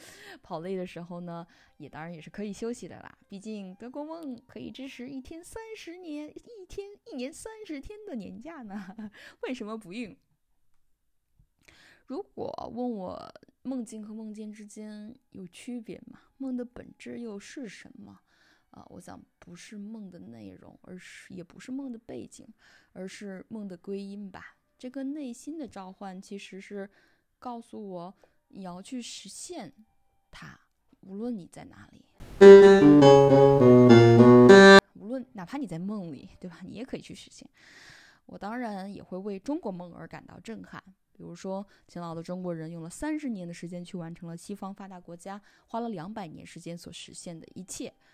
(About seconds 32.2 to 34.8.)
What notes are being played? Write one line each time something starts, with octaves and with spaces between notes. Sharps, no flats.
G3
G3
D3
C#3
C#3
B2
A#2
B2
G3